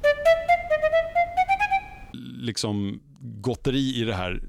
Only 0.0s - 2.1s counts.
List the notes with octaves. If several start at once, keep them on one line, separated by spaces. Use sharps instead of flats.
D5
E5
F5
D#5
D#5
E5
F5
F#5
G5
G#5
G5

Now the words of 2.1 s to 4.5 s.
liksom gotteri i det här.